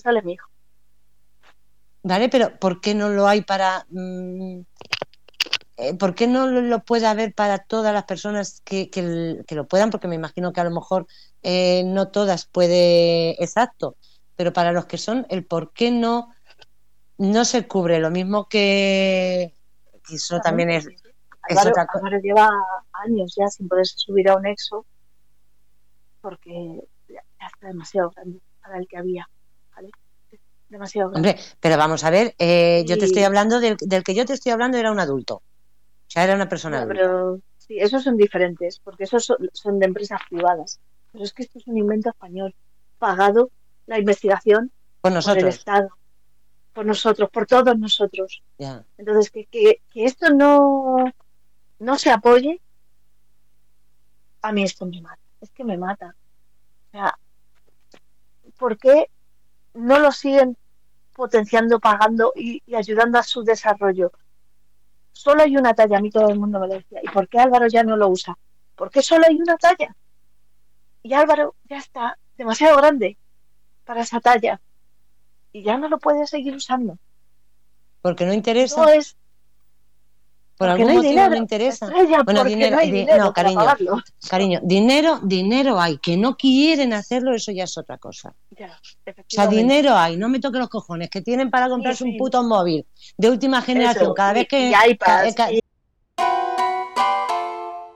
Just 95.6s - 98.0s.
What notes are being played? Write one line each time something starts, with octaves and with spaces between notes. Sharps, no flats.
F4 F#4 B4 G5
F#4 B5
B4 D5 G5 C6
F4 A4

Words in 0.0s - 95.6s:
sale mi hijo. ¿Vale? Pero ¿por qué no lo hay para... mm, eh, ¿Por qué no lo, lo puede haber para todas las personas que, que lo puedan? Porque me imagino que a lo mejor eh, no todas puede... Exacto. Pero para los que son, el por qué no, no se cubre. Lo mismo que... Eso también es... es Álvaro, otra co- Álvaro lleva años ya sin poderse subir a un exo porque ya ya está demasiado grande para el que había. ¿vale? Demasiado grande. Hombre, pero vamos a ver, eh, yo te estoy hablando del, del que yo te estoy hablando era un adulto. O sea, era una persona No, adulta. pero sí, esos son diferentes, porque esos son, son de empresas privadas. Pero es que esto es un invento español, pagado la investigación Con por el nosotros. Estado, por nosotros, por todos nosotros. Ya. Entonces, que, que, que esto no, no se apoye, a mí esto me mata. Es que me mata. O sea, ¿por qué no lo siguen potenciando, pagando y, y ayudando a su desarrollo? Solo hay una talla, a mí todo el mundo me lo decía. ¿Y por qué Álvaro ya no lo usa? ¿Por qué solo hay una talla? Y Álvaro ya está demasiado grande para esa talla. Y ya no lo puede seguir usando. Porque no interesa. No es por porque algún no motivo dinero. no interesa. Estrella, Bueno, dinero- no dinero no, cariño. pagarlo. Cariño, dinero, dinero hay. Que no quieren hacerlo, eso ya es otra cosa. Ya, O sea, dinero hay, no me toque los cojones, que tienen para comprarse Sí, un puto móvil de última generación Eso, cada vez que y